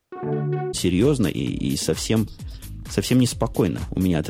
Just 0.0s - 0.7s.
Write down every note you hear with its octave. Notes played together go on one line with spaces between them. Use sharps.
F#4
D3 A3
F#4
F#4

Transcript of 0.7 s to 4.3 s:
серьезно и, и совсем, совсем неспокойно у меня от